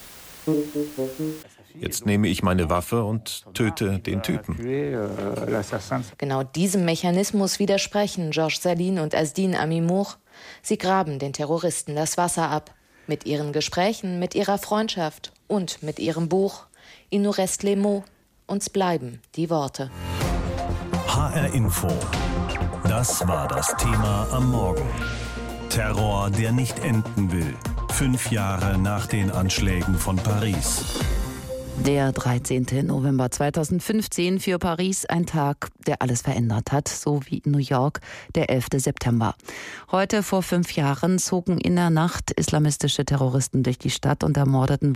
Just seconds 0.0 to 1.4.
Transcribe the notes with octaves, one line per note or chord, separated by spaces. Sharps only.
D#3
D3
D3
C3
D#3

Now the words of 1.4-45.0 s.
Jetzt nehme ich meine Waffe und töte den Typen. Genau diesem Mechanismus widersprechen Georges Salin und Asdin Amimour Sie graben den Terroristen das Wasser ab. Mit ihren Gesprächen, mit ihrer Freundschaft und mit ihrem Buch Il nous reste les mots. Uns bleiben die Worte. HR Info. Das war das Thema am Morgen. Terror, der nicht enden will. Fünf Jahre nach den Anschlägen von Paris. Der 13. November 2015 für Paris ein Tag, der alles verändert hat, so wie New York der 11. September. Heute vor fünf Jahren zogen in der Nacht islamistische Terroristen durch die Stadt und ermordeten